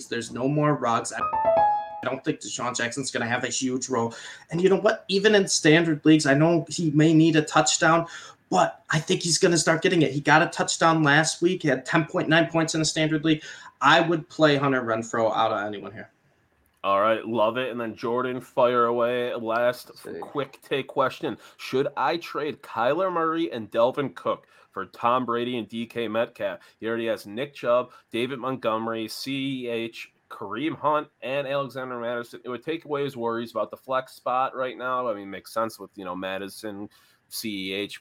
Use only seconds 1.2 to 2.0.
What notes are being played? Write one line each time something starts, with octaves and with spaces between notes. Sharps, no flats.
D#6
A5
E5
G#5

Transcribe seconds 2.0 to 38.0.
don't think DeSean Jackson's going to have a huge role. And you know what? Even in standard leagues, I know he may need a touchdown, but I think he's going to start getting it. He got a touchdown last week. He had 10.9 points in a standard league. I would play Hunter Renfrow out of anyone here. All right, love it. And then Jordan, fire away. Last quick take question: Should I trade Kyler Murray and Dalvin Cook for Tom Brady and DK Metcalf? He already has Nick Chubb, David Montgomery, CEH, Kareem Hunt, and Alexander Mattison. It would take away his worries about the flex spot right now. I mean, makes sense with you know Mattison, CEH,